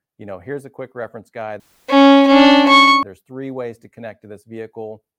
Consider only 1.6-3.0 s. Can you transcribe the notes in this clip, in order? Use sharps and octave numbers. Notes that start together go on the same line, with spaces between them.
C#4
C#4 D4
C#6